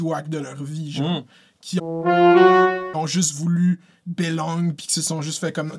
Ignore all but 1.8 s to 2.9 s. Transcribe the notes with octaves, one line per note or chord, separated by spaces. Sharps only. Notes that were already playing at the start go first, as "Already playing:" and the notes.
Already playing: E3
F3 F4
F#3 F#4